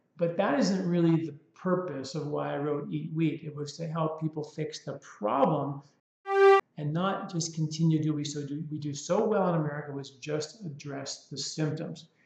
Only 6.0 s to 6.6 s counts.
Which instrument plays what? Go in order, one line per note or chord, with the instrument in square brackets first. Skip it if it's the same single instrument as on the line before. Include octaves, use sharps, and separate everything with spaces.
[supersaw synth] G4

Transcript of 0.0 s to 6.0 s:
But that isn't really the purpose of why I wrote Eat Wheat. It was to help people fix the problem